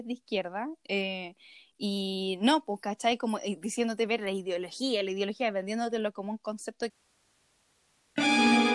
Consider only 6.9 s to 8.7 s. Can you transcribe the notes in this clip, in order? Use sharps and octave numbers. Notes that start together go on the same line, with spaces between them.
A#3 B3 D4 G#4 D5 G#5 D6